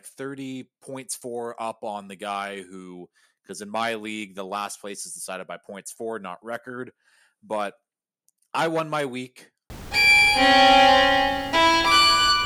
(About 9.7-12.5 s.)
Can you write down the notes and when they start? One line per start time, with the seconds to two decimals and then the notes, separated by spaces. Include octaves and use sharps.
9.92 G#5 D7
10.37 C4 C#4
11.53 E4
11.87 D6 F#6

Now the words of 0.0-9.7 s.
30 points for up on the guy who because in my league the last place is decided by points for, not record. But I won my week.